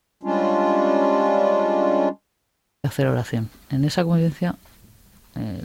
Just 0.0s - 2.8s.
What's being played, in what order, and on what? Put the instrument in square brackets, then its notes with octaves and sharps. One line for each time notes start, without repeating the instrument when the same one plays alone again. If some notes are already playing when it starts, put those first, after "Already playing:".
[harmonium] G3 G#3 C#4 D4 F4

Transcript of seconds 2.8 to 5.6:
hacer oración. En esa convivencia, eh,